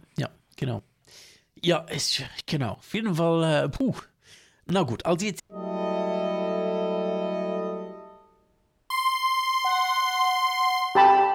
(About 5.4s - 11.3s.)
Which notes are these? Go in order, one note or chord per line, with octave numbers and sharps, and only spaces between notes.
F#3 G3 A3 E4 A4 D#5
C6
F#5
G4 A5 B5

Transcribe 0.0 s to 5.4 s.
ja, genau. Ja, ist, genau. Auf jeden Fall, äh, puh. Na gut, also jetzt